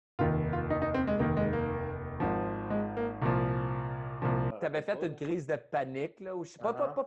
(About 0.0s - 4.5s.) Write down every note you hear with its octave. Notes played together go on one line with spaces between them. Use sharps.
F1 D#2 D#3 F4
F4
D#4
D#4
C4
G#3
F1 D#2 D#3 A#3
G#3
A#3
G#1 G#2 F3
G#3
A#3
C2 A#2 F3
C2 A#2 F3